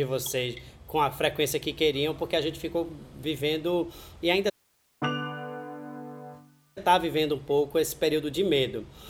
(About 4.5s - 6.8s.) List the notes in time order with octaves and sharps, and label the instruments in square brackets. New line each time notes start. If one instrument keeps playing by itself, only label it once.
[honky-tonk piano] D3 B3 D6 F#6 F7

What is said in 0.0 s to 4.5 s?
vocês com a frequência que queriam, porque a gente ficou vivendo e ainda